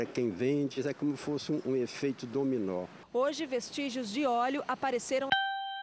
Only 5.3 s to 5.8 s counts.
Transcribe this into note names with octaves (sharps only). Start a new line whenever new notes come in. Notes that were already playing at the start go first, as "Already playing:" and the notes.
G5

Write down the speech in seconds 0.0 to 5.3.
é quem vende, é como se fosse um, um efeito dominó. Hoje, vestígios de óleo apareceram